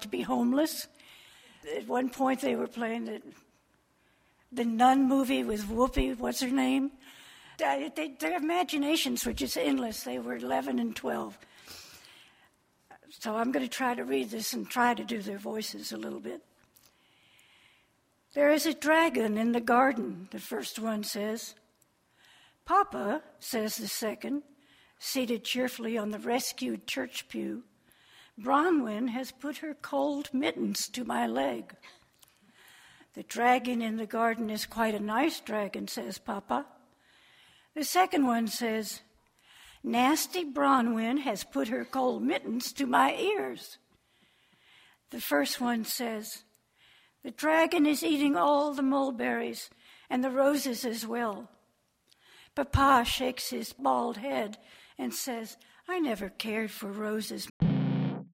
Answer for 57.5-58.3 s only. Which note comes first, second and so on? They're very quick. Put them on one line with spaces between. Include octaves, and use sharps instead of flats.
E3 G3 C#3 C4